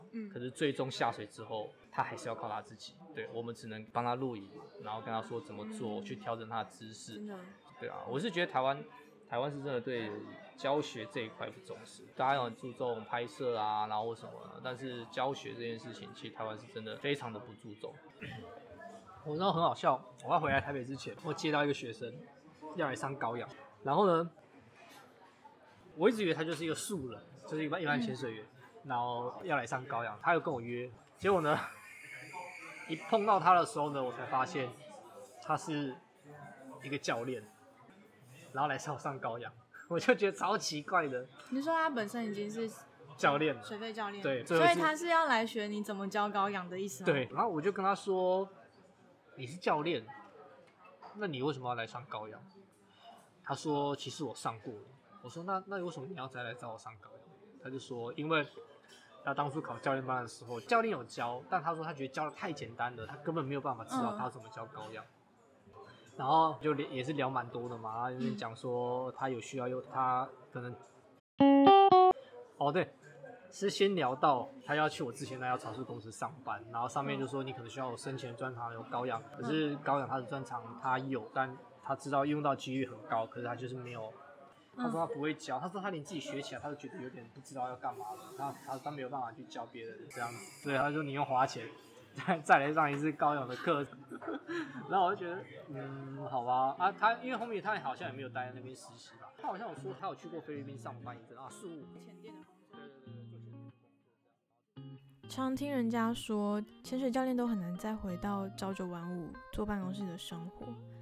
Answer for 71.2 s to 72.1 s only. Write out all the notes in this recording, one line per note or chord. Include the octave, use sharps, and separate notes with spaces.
C#4
G4
F#4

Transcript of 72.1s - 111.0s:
哦对，是先聊到他要去我之前那家超市公司上班，然后上面就说你可能需要我生前专长有高氧，可是高氧他的专长他有，但他知道用到几率很高，可是他就是没有。他说他不会教，他说他连自己学起来他都觉得有点不知道要干嘛了，他他他没有办法去教别人这样子，所以他说你用花钱再再来上一次高勇的课，然后我就觉得嗯好吧啊他因为后面他好像也没有待在那边实习吧，他好像有说他有去过菲律宾上班一阵啊，事务潜店的工作。对对对，常常听人家说潜水教练都很难再回到朝九晚五坐办公室的生活，